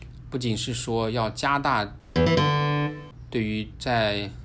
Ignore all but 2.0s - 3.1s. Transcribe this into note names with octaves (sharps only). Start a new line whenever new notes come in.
E2
E3
D3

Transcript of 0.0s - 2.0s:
不仅是说要加大